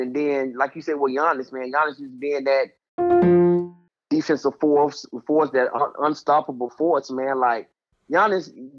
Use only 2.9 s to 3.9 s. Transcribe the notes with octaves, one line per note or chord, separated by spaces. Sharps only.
F4
F4
F3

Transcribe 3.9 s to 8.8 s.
defensive force, force that un- unstoppable force, man. Like Giannis,